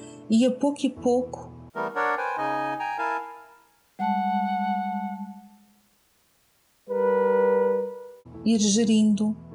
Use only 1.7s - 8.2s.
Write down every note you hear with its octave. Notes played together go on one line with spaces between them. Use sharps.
E3 G3 A3 B3 A#4
D4 A#4 C#5 D5 F#5
B4 C5 G5 G#5
C#3 D#4 D#5 G#5
G5 G#5 A#5
E4 A#4 F5 G#5 A5
G3 G#3 F#5 A5
G3 A#4 B4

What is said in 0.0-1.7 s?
e a pouco e pouco